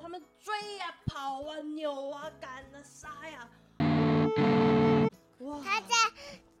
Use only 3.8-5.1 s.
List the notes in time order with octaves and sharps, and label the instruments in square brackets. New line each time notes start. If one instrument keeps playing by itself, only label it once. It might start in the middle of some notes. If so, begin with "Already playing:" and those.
Already playing: [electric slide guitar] D#3 A#3 D4
[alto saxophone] A4
[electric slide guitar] D3 G3 A#3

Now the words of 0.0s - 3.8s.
他们追呀、啊、跑啊、扭啊、赶啊、杀呀。